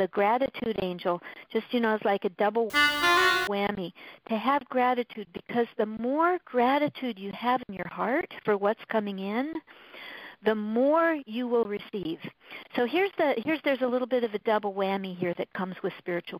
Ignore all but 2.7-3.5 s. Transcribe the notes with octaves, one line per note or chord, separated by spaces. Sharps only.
D4
F4
F#4